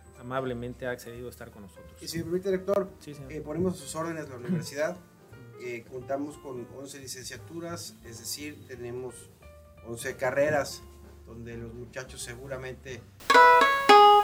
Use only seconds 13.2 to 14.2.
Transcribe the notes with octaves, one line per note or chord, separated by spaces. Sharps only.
C#5
B4 E5
C#5
G#4